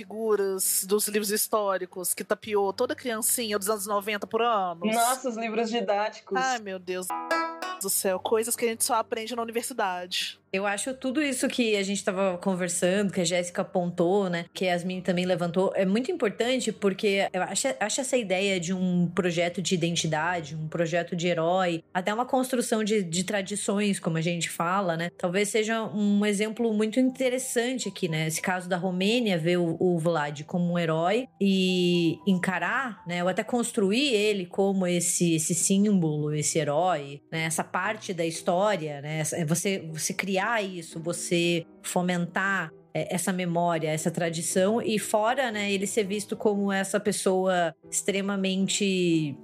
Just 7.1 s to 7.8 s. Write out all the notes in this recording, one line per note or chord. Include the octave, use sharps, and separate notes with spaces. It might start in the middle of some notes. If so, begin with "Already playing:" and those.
Already playing: E3 B3
E4
F#4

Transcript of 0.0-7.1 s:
figuras dos livros históricos que tapiou toda criancinha dos anos 90 por ano? Nossa, os livros didáticos. Ai, meu Deus